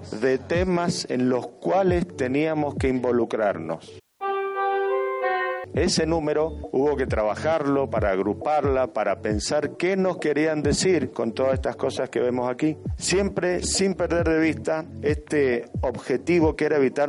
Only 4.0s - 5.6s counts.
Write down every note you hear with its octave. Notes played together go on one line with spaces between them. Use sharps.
G4
G4 B4
C5
F#4 C5